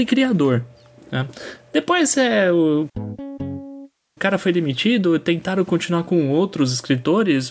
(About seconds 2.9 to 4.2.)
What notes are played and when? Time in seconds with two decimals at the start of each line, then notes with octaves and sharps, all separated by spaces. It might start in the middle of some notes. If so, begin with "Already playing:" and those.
2.96 G#2 B3
3.19 C#4
3.40 F#2 C#3 C#4